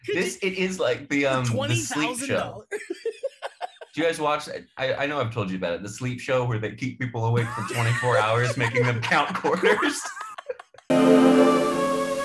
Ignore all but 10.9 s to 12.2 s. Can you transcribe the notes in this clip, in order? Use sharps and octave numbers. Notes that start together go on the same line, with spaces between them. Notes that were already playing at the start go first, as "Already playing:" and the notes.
Already playing: D3 F3 A3 C4 D#5
D5
C#5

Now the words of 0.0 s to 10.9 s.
This it is like the um the Twenty sleep thousand show. dollars. Do you guys watch? I, I know I've told you about it. The sleep show where they keep people awake for 24 hours, making them count quarters.